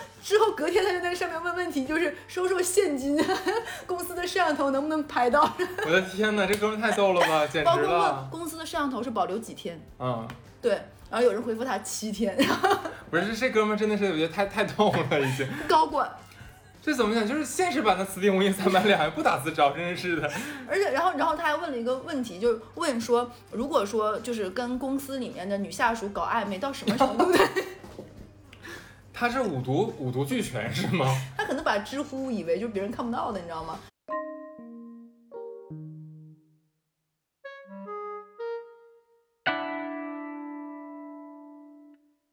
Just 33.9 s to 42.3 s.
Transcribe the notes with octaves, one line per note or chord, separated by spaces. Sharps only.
C#4 D#4 D#5 C6 A#6
A#3
G4 A#4 C#5
D#3
C#5
G3
G#4
A#4
D4 E4 F#5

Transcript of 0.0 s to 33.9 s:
之后隔天他就在上面问问题，就是收收现金，公司的摄像头能不能拍到，我的天哪，这哥们太逗了吧， 简包括问直了。公司的摄像头是保留几天。嗯，对，然后有人回复他七天，不是，这这哥们真的是我觉得太太逗了，已经。高管，这怎么讲？就是现实版的“此地无银三百两”，不打自招，真是的。而且然后然后他还问了一个问题，就是问说，如果说就是跟公司里面的女下属搞暧昧到什么程度？对，他是五毒五毒俱全是吗？他可能把知乎以为就是别人看不到的，你知道吗？